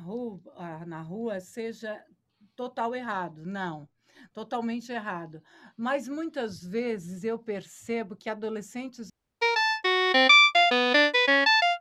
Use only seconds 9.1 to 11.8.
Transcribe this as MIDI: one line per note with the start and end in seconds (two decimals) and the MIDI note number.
9.42 9.52 70
9.56 9.75 81
9.84 10.14 66
10.14 10.27 60
10.29 10.47 86
10.55 10.69 77
10.71 10.92 59
10.94 11.07 62
11.14 11.24 71
11.27 11.44 61
11.46 11.61 81
11.62 11.73 77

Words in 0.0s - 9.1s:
rua, ah, na rua seja total errado, não, totalmente errado. Mas muitas vezes eu percebo que adolescentes